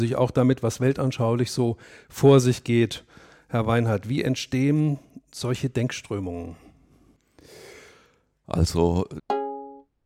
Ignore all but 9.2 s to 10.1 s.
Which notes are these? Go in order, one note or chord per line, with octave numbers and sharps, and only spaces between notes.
C#4 G#4